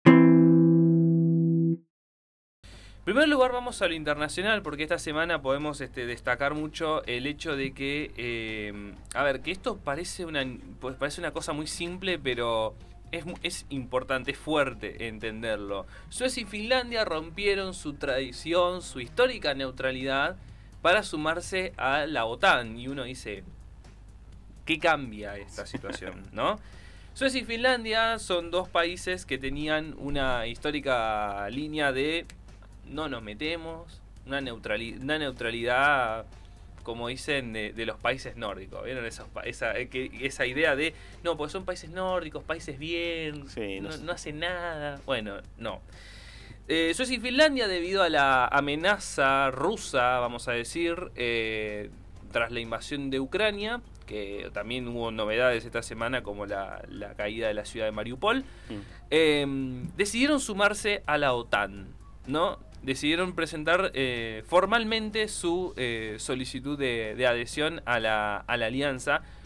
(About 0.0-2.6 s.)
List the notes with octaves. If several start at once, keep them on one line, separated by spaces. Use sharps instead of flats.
E3 C4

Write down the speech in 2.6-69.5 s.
En primer lugar vamos a lo internacional porque esta semana podemos este, destacar mucho el hecho de que, eh, a ver, que esto parece una, pues parece una cosa muy simple, pero es, es importante, es fuerte entenderlo. Suecia y Finlandia rompieron su tradición, su histórica neutralidad para sumarse a la OTAN. Y uno dice, ¿qué cambia esta situación? ¿No? Suecia y Finlandia son dos países que tenían una histórica línea de no nos metemos, una, neutrali- una neutralidad, como dicen, de, de los países nórdicos. ¿Vieron esos pa- esa, eh, que- esa idea de, no, porque son países nórdicos, países bien, Sí, no no, sé. no hacen nada. Bueno, no. Eh, Suecia y Finlandia, debido a la amenaza rusa, vamos a decir, eh, tras la invasión de Ucrania, que también hubo novedades esta semana como la, la caída de la ciudad de Mariupol, eh, decidieron sumarse a la OTAN, ¿no? Decidieron presentar eh, formalmente su eh, solicitud de, de adhesión a la, a la alianza,